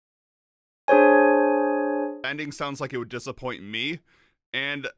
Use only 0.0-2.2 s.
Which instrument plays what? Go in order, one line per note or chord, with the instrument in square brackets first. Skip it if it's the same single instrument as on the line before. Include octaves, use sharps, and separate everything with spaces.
[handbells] D4 G#4 C5 C#5 G#5